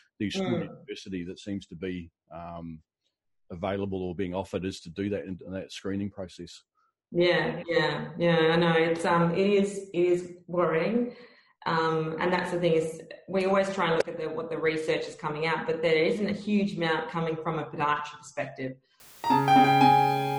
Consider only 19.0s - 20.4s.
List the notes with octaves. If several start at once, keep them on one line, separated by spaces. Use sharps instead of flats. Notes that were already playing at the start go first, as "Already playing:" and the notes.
A#5
C#3 A5
G5
C#3
G5
C#3 G#5